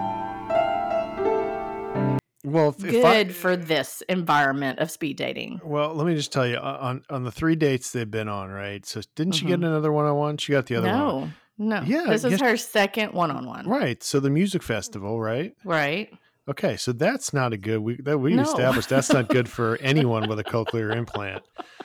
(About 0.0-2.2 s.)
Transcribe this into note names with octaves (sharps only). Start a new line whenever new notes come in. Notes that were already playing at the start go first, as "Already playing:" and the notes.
Already playing: A2 G3 G5 A5
E5
F5
E5
G4
A4
C3 G3 D4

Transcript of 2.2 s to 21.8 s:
Well, if, if I- good for this environment of speed dating. Well, let me just tell you on on the three dates they've been on, right? So didn't she get Mhm. another one on one? She got the other one, No, no. Yeah, this is yes. her second one-on-one. right? So the music festival, right? Right. Okay, so that's not a good. We that we No. established that's not good for anyone with a cochlear implant.